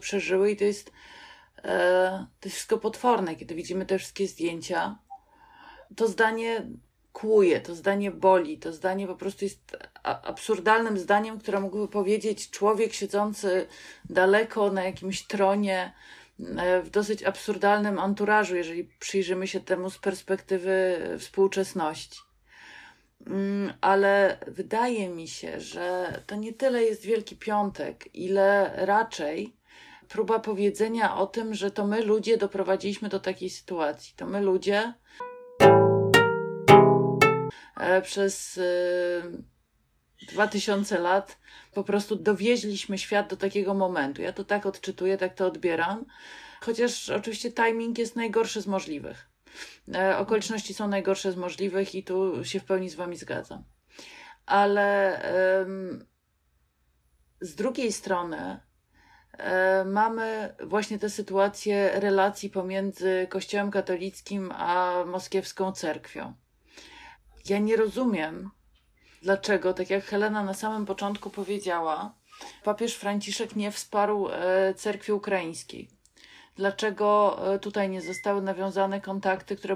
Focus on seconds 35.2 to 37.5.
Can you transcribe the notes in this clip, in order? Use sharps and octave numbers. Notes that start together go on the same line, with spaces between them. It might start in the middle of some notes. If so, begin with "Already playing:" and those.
Already playing: B4
A2 E3 G3
A#4
C3 E3 G#3
A4